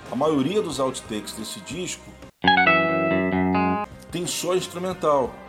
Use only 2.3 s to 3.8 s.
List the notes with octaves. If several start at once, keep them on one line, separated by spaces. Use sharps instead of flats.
F#2 G#5
F#5
E3 E5
F#2
F#2
F#2
G#3